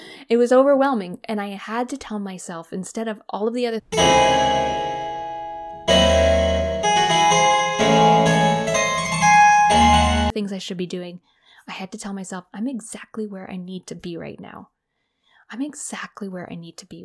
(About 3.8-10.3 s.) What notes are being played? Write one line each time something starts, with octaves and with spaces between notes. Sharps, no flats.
A4
C#2 C3 D#3 E4 G#4
D#2 D#3 F#3 C4 D#4 E4
G#4
F#4
E4 G#4
G#4 C5
A1 A2 G#3 C#4
A4 C#5
E5
C5 D#5
C#6
C6
A5 C#6
G#5 C6
D#2 D#3 G#3 A5
C6
F#5 A5